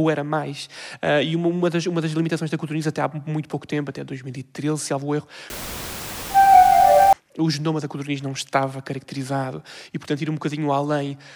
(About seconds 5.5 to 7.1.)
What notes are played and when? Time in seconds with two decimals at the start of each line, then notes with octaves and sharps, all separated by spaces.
6.32 G5
6.51 F#5
6.67 F5
6.81 D5
6.94 G5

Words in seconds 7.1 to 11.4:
o genoma da codorniz não estava caracterizado e, portanto, ir um bocadinho além,